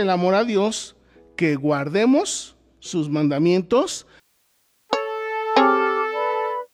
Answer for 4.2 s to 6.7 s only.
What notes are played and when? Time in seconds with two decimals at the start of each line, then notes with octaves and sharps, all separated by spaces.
4.93 A4 C#5
5.56 C4 G4 G#4 C#5 D6 F6
6.13 B4 D5 B5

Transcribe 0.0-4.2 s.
el amor a Dios, que guardemos sus mandamientos